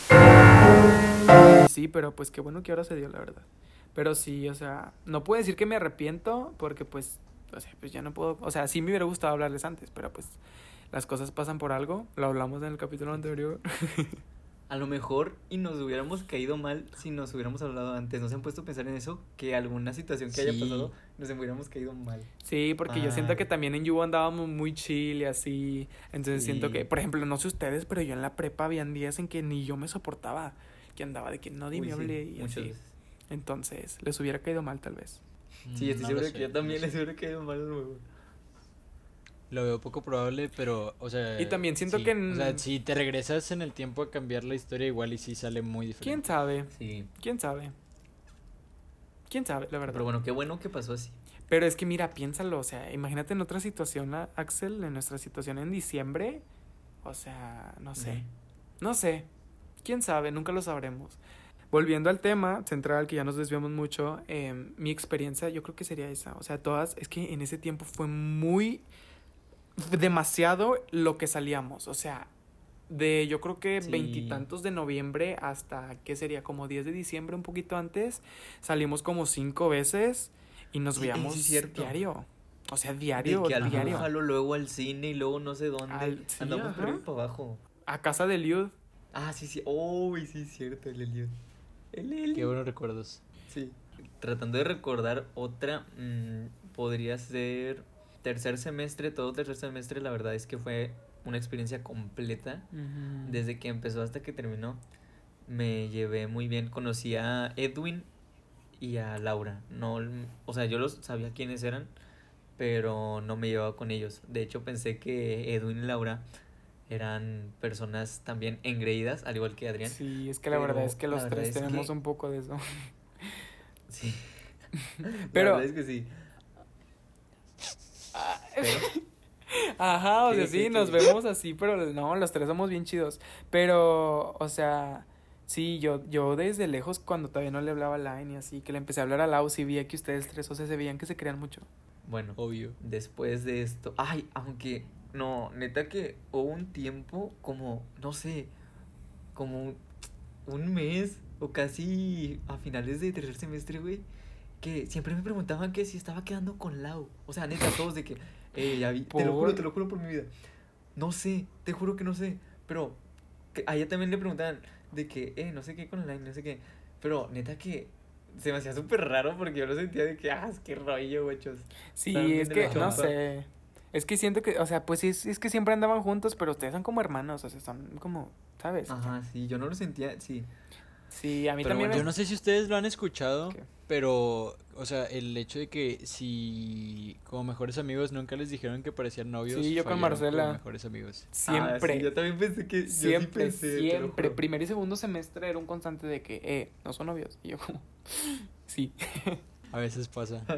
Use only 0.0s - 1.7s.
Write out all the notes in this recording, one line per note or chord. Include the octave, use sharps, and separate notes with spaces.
D1 G1 C5 C7
G#3
D3 F3 C5 E5 F5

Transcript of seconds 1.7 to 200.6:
sí, pero pues qué bueno que ahora se dio, la verdad. Pero sí, o sea, no puedo decir que me arrepiento porque pues, o sea, pues ya no puedo, o sea, sí me hubiera gustado hablarles antes, pero pues las cosas pasan por algo, lo hablamos en el capítulo anterior. A lo mejor y nos hubiéramos caído mal si nos hubiéramos hablado antes. ¿No se han puesto a pensar en eso? Que alguna situación que haya pasado nos hubiéramos caído mal. Sí, porque yo siento que también en Yubo andábamos muy chill y así. Entonces Sí. siento que, por ejemplo, no sé ustedes, pero yo en la prepa habían días en que ni yo me soportaba. Que andaba de que no Uy, me sí, hable y muchas así. Entonces, les hubiera caído mal tal vez. Sí, estoy no seguro que sé, yo también no les hubiera caído mal. Lo veo poco probable, pero, o sea... Y también siento sí. que O sea, si te regresas en el tiempo a cambiar la historia, igual y sí sale muy ¿Quién diferente. sabe? Sí. ¿Quién sabe? quién sabe, la verdad. Pero bueno, qué bueno que pasó así. Pero es que mira, piénsalo, o sea, imagínate en otra situación, Axel, en nuestra situación en diciembre, o sea, no sé, no sé, quién sabe, nunca lo sabremos. Volviendo al tema central, que ya nos desviamos mucho, eh, mi experiencia yo creo que sería esa, o sea, todas, es que en ese tiempo fue muy, demasiado lo que salíamos, o sea, de yo creo que Sí. veintitantos de noviembre hasta, ¿qué sería? Como 10 de diciembre, un poquito antes, salimos como cinco veces y nos Sí, veíamos sí, diario. O sea, De diario, que al diario. Búfalo, luego al cine y luego no sé dónde. Al- sí, Andamos por ahí para abajo. A casa de Liud. Ah, sí, sí. Uy, sí, es cierto, el Elliot. El. Qué buenos recuerdos. Sí. Tratando de recordar otra, mm, podría ser tercer semestre, todo tercer semestre, la verdad es que fue una experiencia completa. Desde que empezó hasta que terminó, me llevé muy bien. Conocí a Edwin y a Laura. No, o sea, yo los sabía quiénes eran, pero no me llevaba con ellos. De hecho, pensé que Edwin y Laura eran personas también engreídas, al igual que Adrián. Sí, es que la Pero verdad es que los tres es tenemos que- un poco de eso. Sí. Pero- La verdad es que sí. Pero- Ajá, o ¿Qué, sea, sí, nos vemos así, pero no, los tres somos bien chidos. Pero, o sea, sí, yo, yo desde lejos, cuando todavía no le hablaba a Line y así, que le empecé a hablar a Lau, sí veía que ustedes tres, o sea, se veían que se querían mucho. Bueno, Obvio. después de esto. Ay, aunque. No, neta que hubo un tiempo como. No sé. Como un, un mes. O casi a finales de tercer semestre, güey. Que siempre me preguntaban que si estaba quedando con Lau. O sea, neta, todos de que. Eh, ya vi. Te lo juro, te lo juro por mi vida. No sé, te juro que no sé. Pero. Que a ella también le preguntaban de que, eh, no sé qué con la no sé qué. Pero neta que. Se me hacía súper raro porque yo lo sentía de que, ah, es que rollo, güeyos. Sí, es que, no sé. Es que siento que, o sea, pues sí, es, es que siempre andaban juntos, pero ustedes son como hermanos, o sea, son como, ¿sabes? Ajá, sí, yo no lo sentía, sí. Sí, a mí Pero también bueno, me- Yo no sé si ustedes lo han escuchado, ¿Qué? pero, o sea, el hecho de que si como mejores amigos nunca les dijeron que parecían novios. Sí, yo con fallaron como Marcela. mejores amigos. Siempre. Ah, sí, yo también pensé que. yo sí Siempre, pensé, siempre. Primer y segundo semestre era un constante de que, eh, no son novios. Y yo como, sí. A veces pasa.